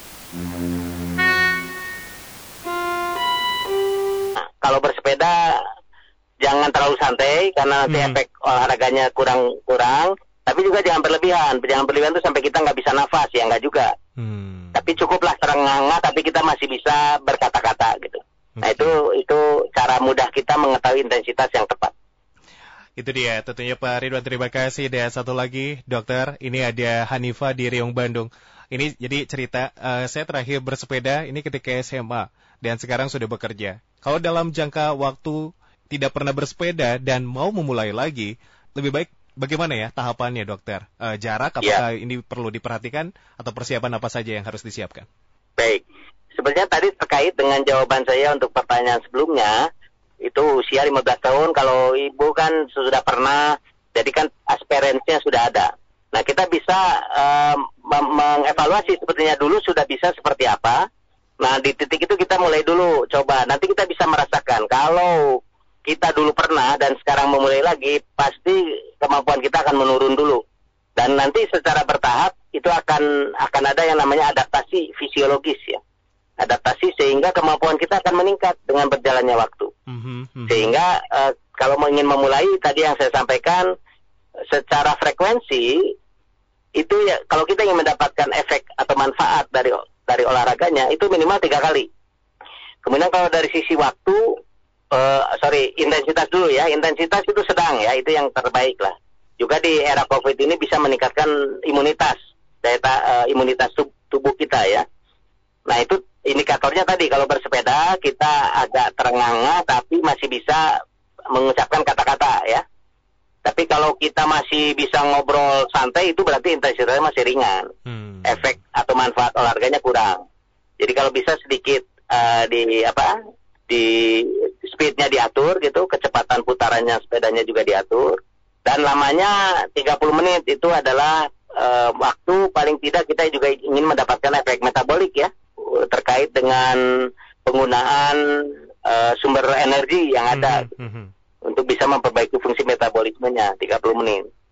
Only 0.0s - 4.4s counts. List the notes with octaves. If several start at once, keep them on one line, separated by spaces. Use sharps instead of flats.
F2
F#4
F4
B5
G4